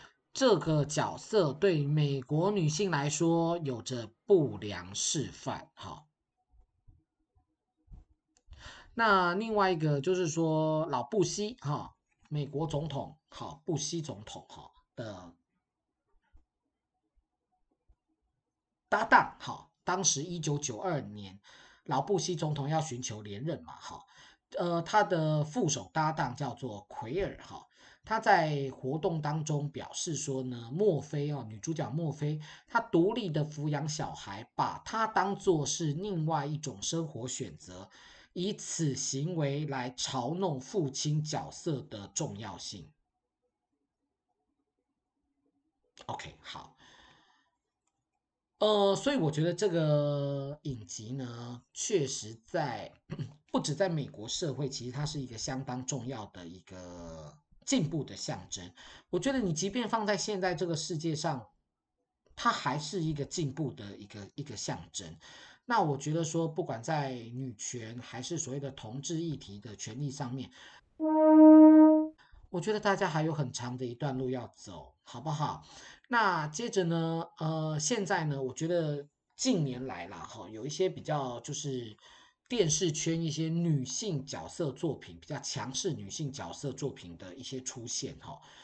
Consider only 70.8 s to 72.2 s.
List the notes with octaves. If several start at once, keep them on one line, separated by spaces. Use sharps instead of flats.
D#4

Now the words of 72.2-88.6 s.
我觉得大家还有很长的一段路要走，好不好？那接着呢，呃，现在呢，我觉得近年来啦，哈，有一些比较就是电视圈一些女性角色作品比较强势女性角色作品的一些出现，哈。